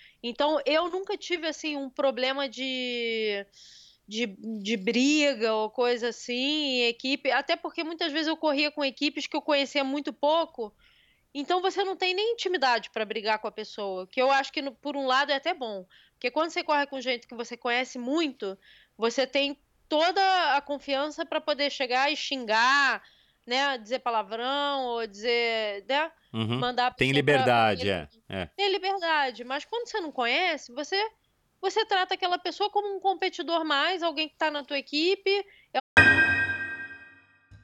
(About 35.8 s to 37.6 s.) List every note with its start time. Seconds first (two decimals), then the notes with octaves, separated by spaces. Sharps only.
35.97 G6 A#6 D#7